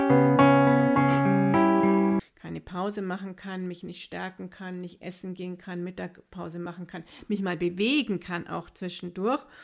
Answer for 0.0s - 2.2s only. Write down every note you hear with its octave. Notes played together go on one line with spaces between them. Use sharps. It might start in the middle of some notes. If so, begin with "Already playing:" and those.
Already playing: C#4 G4
C#3 B3
C#3 C#4
B3
C#3 C#4
G3
E4 G4
G3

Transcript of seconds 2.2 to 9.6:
keine Pause machen kann, mich nicht stärken kann, nicht essen gehen kann, Mittagpause machen kann, mich mal bewegen kann auch zwischendurch.